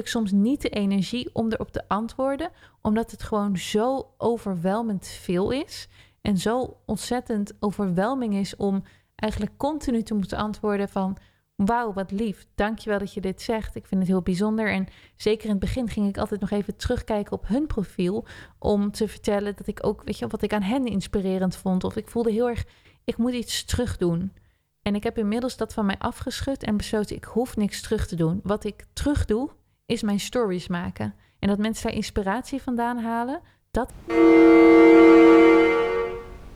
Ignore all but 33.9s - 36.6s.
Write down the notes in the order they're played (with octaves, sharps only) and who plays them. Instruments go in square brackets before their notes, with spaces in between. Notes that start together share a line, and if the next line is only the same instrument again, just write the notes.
[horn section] B2 F#3 A#3 [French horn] E4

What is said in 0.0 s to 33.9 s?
ik soms niet de energie om erop te antwoorden, omdat het gewoon zo overweldigend veel is. En zo ontzettend overweldiging is om eigenlijk continu te moeten antwoorden van Wauw, wat lief. Dankjewel dat je dit zegt. Ik vind het heel bijzonder. En zeker in het begin ging ik altijd nog even terugkijken op hun profiel. Om te vertellen dat ik ook, weet je, wat ik aan hen inspirerend vond. Of ik voelde heel erg, ik moet iets terug doen. En ik heb inmiddels dat van mij afgeschud en besloten, ik hoef niks terug te doen. Wat ik terug doe, is mijn stories maken. En dat mensen daar inspiratie vandaan halen, dat